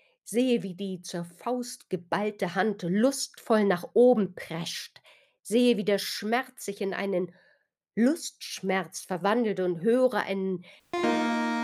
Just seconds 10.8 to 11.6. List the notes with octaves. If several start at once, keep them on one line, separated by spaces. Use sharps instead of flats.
F4
A#3 D#4